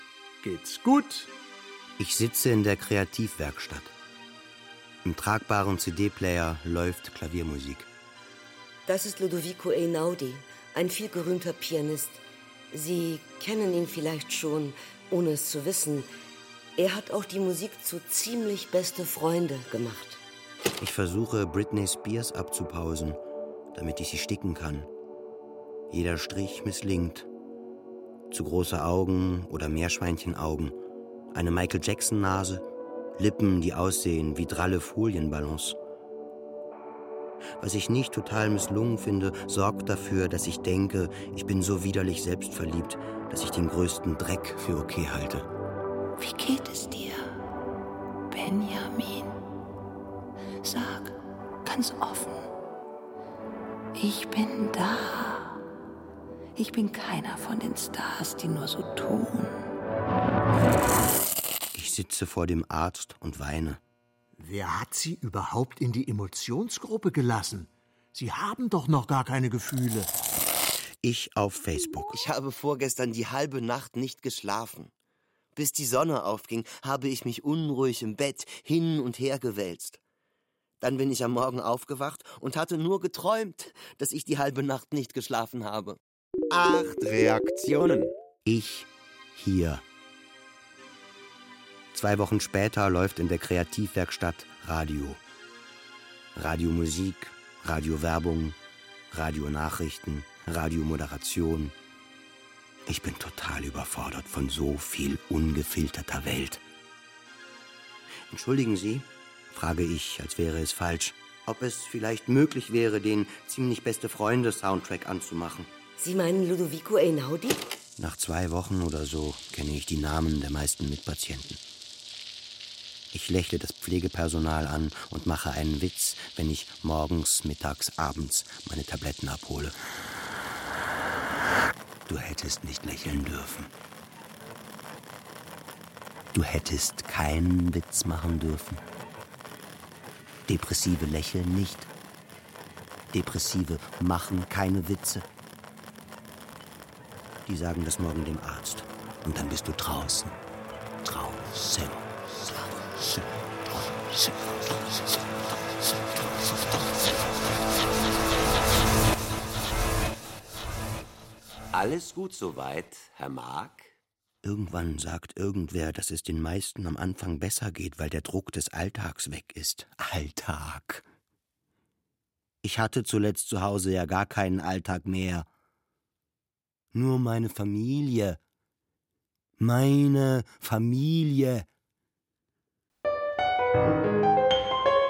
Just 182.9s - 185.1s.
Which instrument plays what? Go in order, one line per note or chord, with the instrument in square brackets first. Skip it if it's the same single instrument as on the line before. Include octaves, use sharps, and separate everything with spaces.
[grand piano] D5
F#5
B4
A1
D#3
G#3
G5
C5
G7
C6
C#5